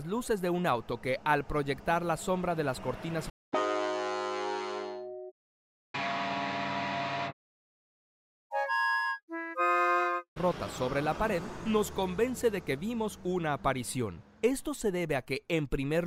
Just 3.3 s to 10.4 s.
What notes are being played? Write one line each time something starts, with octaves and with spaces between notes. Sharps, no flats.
G#2 F#4 D#5
G2 C#3
C#5 D#5 G#5 A#5
A#5 C6 G#6
E4
F4 C5 D#6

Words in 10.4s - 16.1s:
rotas sobre la pared, nos convence de que vimos una aparición. Esto se debe a que, en primer